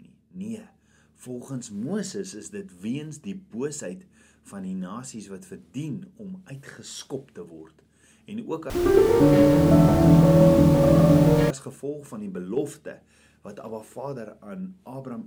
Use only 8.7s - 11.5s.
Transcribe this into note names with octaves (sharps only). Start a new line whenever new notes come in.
F4
G4
A4
A#4
D3 C#5
D3
E2
D3 E5
E2
D3
E2 C#5
E2
D3
E2 C#5
D5
D3 C#5
D5
D3 C#5
A#4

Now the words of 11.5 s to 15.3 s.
as gevolg van die belofte wat Abba Vader aan Abraham,